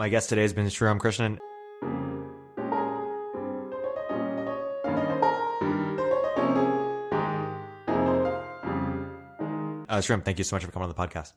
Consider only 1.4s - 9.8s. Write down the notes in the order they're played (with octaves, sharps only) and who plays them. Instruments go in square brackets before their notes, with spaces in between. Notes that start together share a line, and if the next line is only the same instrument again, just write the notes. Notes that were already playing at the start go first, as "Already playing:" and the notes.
Already playing: [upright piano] G#4
F2 C#3 G3 A#3
A#2 G#3 C#4 G4
A#4
G#4
G#4
G2 G3 C4
C5
C#5
D#5
A#2 G3 C#4 D#5
D#5
C#5
G2 D#3 A#3 C#4 F5
D#5
C5
A#4
G2 D#3 G3
C5
C#5
D#5
C3 F3 A#3 C#4 C#5
G#4
G#2 D#3 G#3 G4
F2 C3 F3 A#3 D#4 G#4
C5
F5
F2 C#3 G3
D#3 G#3 D#4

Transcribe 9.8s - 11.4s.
Uh, Sriram, thank you so much for coming on the podcast.